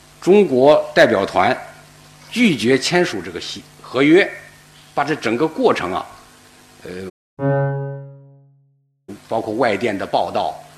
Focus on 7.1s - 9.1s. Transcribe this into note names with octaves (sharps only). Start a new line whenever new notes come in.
C#3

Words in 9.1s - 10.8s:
包括外电的报道，